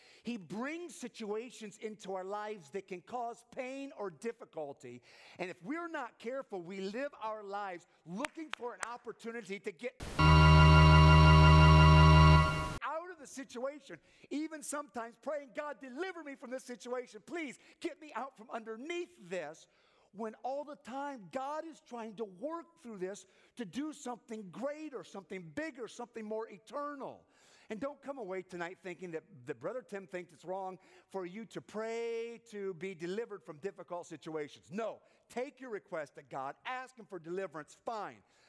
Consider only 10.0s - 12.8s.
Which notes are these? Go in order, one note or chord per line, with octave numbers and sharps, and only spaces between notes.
D#2 B5 C#6 F6